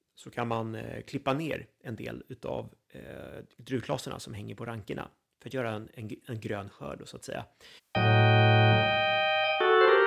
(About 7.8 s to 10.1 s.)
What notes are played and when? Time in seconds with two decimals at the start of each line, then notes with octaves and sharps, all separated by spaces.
7.95 A2 F#3 D#5 G5
9.60 F#4 A4
9.81 C5
9.88 G4 A#4